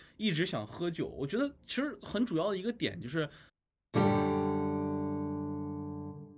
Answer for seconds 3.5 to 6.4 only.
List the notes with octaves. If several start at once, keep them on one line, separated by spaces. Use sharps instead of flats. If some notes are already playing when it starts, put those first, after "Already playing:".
F#2 D3 G3 F#4 G4 G5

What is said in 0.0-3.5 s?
一直想喝酒。我觉得其实很主要的一个点就是。